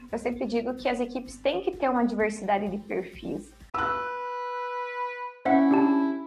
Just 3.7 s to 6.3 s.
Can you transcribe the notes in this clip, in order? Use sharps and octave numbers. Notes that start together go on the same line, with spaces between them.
B4 E6 F#6
C#4 E4 C5 E5 F#5
D4 G4 A5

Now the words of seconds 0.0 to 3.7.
eu sempre digo que as equipes têm que ter uma diversidade de perfis,